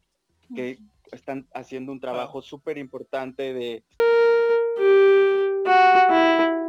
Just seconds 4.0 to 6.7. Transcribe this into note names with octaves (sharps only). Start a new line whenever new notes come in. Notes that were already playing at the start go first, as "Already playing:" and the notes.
Already playing: A#4
G4
F#4
E4